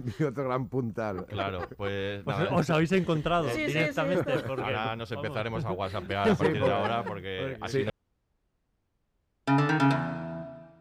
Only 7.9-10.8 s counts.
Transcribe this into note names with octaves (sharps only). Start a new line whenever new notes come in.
C#3
D3
D#3
C#3
E2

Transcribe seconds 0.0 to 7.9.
mi otro gran puntal. Claro, pues. Os, nada, os habéis encontrado Sí, sí, sí, directamente. porque- Ahora nos empezaremos a whatsappear a partir de porque- ahora porque así sí, no